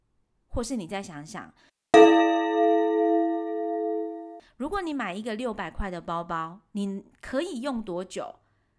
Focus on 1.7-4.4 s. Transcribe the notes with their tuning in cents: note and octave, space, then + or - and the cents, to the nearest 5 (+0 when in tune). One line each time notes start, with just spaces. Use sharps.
E4 +0 A4 -35 F5 -20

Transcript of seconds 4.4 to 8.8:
如果你买一个六百块的包包，你可以用多久？